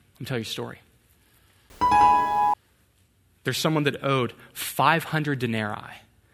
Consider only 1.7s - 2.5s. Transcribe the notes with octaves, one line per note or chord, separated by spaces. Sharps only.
B5
G#5
B5